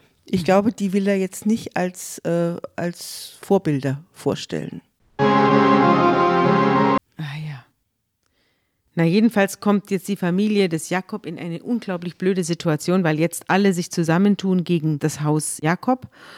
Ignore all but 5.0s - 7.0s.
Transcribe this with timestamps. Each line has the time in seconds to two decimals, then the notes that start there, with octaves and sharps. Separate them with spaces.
5.19 C#3 G#3 C4 G#4
5.35 G4
5.51 C#3 G#3 C4 G4
5.82 F3 C4 F4
5.92 D#4
6.02 F4
6.13 F3 C4 G4
6.44 C#3 G#3 C4
6.76 C#3 G#3 C4 A#4